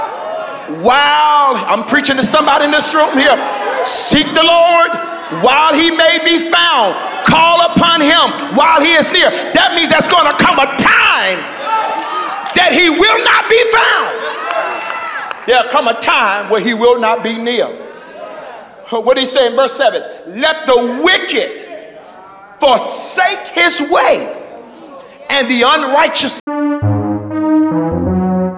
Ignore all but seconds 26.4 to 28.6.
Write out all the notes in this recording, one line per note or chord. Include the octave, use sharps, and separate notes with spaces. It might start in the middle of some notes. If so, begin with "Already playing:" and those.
D4
G#2
D#4
E3
F2
F#3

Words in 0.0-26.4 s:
while I'm preaching to somebody in this room here. Seek the Lord while he may be found. Call upon him while he is near. That means there's going to come a time that he will not be found. There'll come a time where he will not be near. What did he say in verse 7? Let the wicked forsake his way and the unrighteous